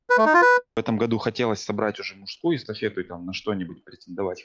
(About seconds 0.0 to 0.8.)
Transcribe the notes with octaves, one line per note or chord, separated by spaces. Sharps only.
B4
A3
D#4
F4
B4